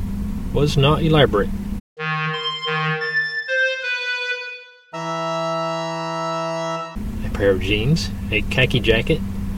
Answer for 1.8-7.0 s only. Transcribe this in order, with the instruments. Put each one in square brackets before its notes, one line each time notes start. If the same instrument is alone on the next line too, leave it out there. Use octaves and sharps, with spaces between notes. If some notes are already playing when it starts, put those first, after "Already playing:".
[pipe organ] D#3
C6
D#3
A6
C5
B4
[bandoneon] E3 E5 A#5 E6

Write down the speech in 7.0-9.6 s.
A pair of jeans, a khaki jacket,